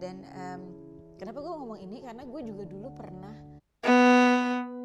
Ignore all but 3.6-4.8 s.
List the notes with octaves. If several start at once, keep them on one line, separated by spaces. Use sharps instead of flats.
B3